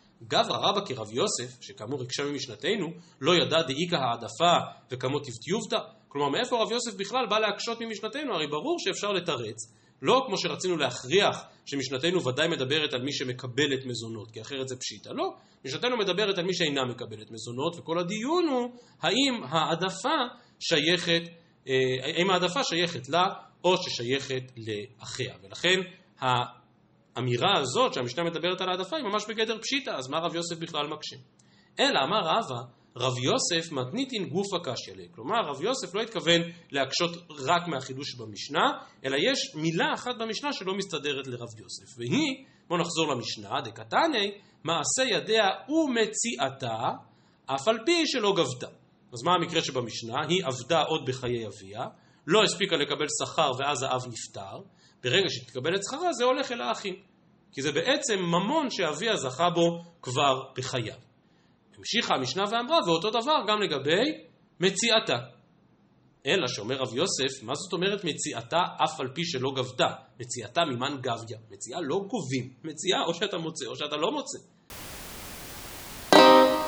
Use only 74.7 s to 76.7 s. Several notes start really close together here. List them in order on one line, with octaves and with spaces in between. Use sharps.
G4 D#4 C4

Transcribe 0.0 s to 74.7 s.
גברא רבא כרב יוסף, שכאמור הקשה ממשנתנו, לא ידע דאיכא העדפה וכמו טבטיובתא. כלומר, מאיפה רב יוסף בכלל בא להקשות ממשנתנו? הרי ברור שאפשר לתרץ, לא כמו שרצינו להכריח שמשנתנו ודאי מדברת על מי שמקבלת מזונות, כי אחרת זה פשיטא. לא, משנתנו מדברת על מי שאינה מקבלת מזונות, וכל הדיון הוא האם העדפה שייכת, אה, האם העדפה שייכת לה או ששייכת לאחיה. ולכן האמירה הזאת שהמשנה מדברת על העדפה היא ממש בגדר פשיטא, אז מה רב יוסף בכלל מקשה? אלא אמר רבא, רב יוסף מתניתין גופא קשיא ליה. כלומר, רב יוסף לא התכוון להקשות רק מהחידוש במשנה, אלא יש מילה אחת במשנה שלא מסתדרת לרב יוסף. והיא, בואו נחזור למשנה, דקתני, מעשה ידיה ומציאתה, אף על פי שלא גבתה. אז מה המקרה שבמשנה? היא עבדה עוד בחיי אביה, לא הספיקה לקבל שכר ואז האב נפטר, ברגע שהיא תקבל את שכרה זה הולך אל האחים. כי זה בעצם ממון שאביה זכה בו כבר בחייו. המשיכה המשנה ואמרה, ואותו דבר גם לגבי מציאתה. אלא שאומר רב יוסף, מה זאת אומרת מציאתה אף על פי שלא גבתה? מציאתה ממן גביה. מציאה לא גובים, מציאה או שאתה מוצא או שאתה לא מוצא.